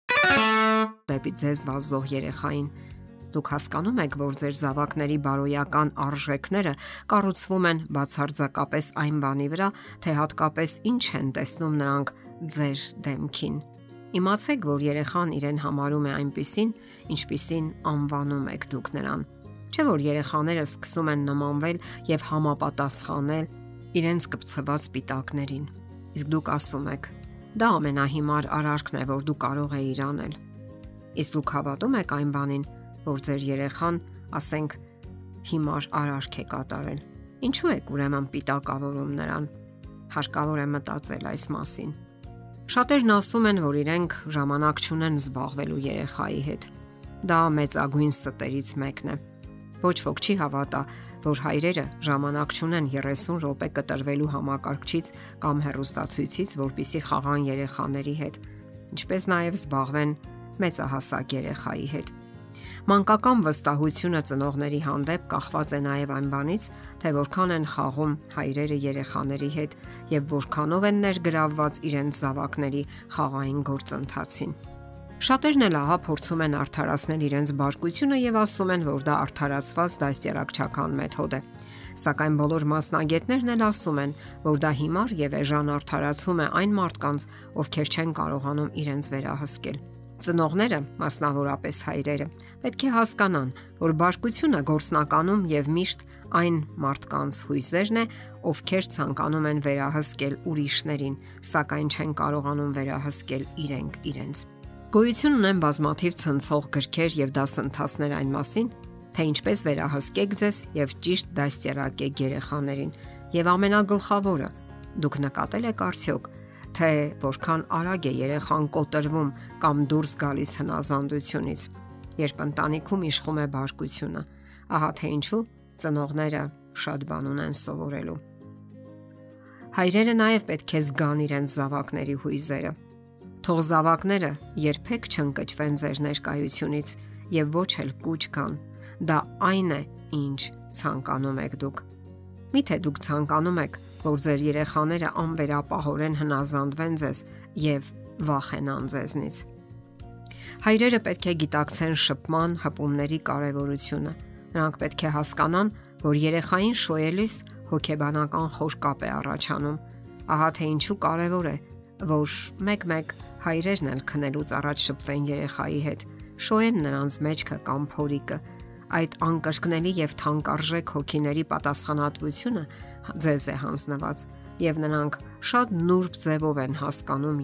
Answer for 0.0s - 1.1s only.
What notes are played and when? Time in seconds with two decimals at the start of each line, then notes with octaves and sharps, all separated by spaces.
0.10 B4
0.17 D5
0.23 F#4
0.30 C#4
0.36 A3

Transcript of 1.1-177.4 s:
դեպի ձեզ վազող երեխային Դուք հասկանում եք, որ ձեր զավակների բարոյական արժեքները կառուցվում են բացարձակապես այն բանի վրա, թե հատկապես ինչ են տեսնում նրանք ձեր դեմքին։ Իմացեք, որ երեխան իրեն համարում է այնպիսին, ինչպիսին անվանում եք դուք նրան։ Չէ որ երեխաները սկսում են նմանվել եւ համապատասխանել իրենց կպցված պիտակներին։ Իսկ դուք ասում եք. դա ամենահիմար արարքն է, որ դու կարող ես իրանել։ Իսկ դուք հավատում եք այն բանին, որ ձեր երեխան, ասենք, հիմար արարք է կատարել։ Ինչու եք ուրեմն պիտակավորում նրան։ Հարկավոր է մտածել այս մասին։ Շատերն ասում են, որ իրենք ժամանակ չունեն զբաղվելու երեխայի հետ։ Դա մեծագույն ստերից մեկն է։ Ոչ ոք չի հավատա, որ հայրերը ժամանակ չունեն 30 րոպե կտրվելու համակարգչից կամ հեռուստացույցից, որpիսի խաղան երեխաների հետ, ինչպես նաև զբաղվեն մեծահասակ երեխայի հետ։ Մանկական վստահությունը ծնողների հանդեպ կախված է նաև այն բանից, թե որքան են խաղում հայրերը երեխաների հետ եւ որքանով են ներգրավված իրենց զավակների խաղային գործընթացին։ Շատերն էլ ահա փորձում են արդարացնել իրենց բարկությունը եւ ասում են, որ դա արդարացված դաստիարակչական մեթոդ է։ Սակայն բոլոր մասնագետներն էլ ասում են, որ դա հիմար եւ էժան արդարացում է այն մարդկանց, ովքեր չեն կարողանում իրենց վերահսկել։ Ծնողները, մասնավորապես հայրերը, պետք է հասկանան, որ բարկությունը գործնականում եւ միշտ այն մարդկանց հույզերն է, ովքեր ցանկանում են վերահսկել ուրիշներին, սակայն չեն կարողանում վերահսկել իրենք իրենց։ Գոյություն ունեն բազմաթիվ ցնցող գրքեր եւ դասընթացներ այն մասին, թե ինչպես վերահսկեք ձեզ եւ ճիշտ դաստիարակեք երեխաներին։ Եվ ամենագլխավորը, դուք նկատել եք արդյոք, թե որքան արագ է երեխան կոտրվում կամ դուրս գալիս հնազանդությունից, երբ ընտանիքում իշխում է բարկությունը։ Ահա թե ինչու ծնողները շատ բան ունեն սովորելու։ Հայրերը նաև պետք է զգան իրենց զավակների հույզերը։ Թող զավակները երբեք չընկճվեն ձեր ներկայությունից եւ ոչ էլ կուչ կան։ Դա այն է, ինչ ցանկանում եք դուք։ Միթե դուք ցանկանում եք, որ ձեր երեխաները անվերապահորեն հնազանդվեն ձեզ եւ վախենան ձեզնից։ Հայրերը պետք է գիտակցեն շփման հպումների կարևորությունը։ Նրանք պետք է հասկանան, որ երեխային շոյելիս հոգեբանական խոր կապ է առաջանում։ Ահա թե ինչու կարևոր է, որ մեկ-մեկ հայրերն էլ քնելուց առաջ շփվեն երեխայի հետ, շոյեն նրանց մեջքը կամ փորիկը այդ անկրկնելի եւ թանկարժեք հոգիների պատասխանատվությունը ձեզ է հանձնված եւ նրանք շատ նուրբ ձևով են հասկանում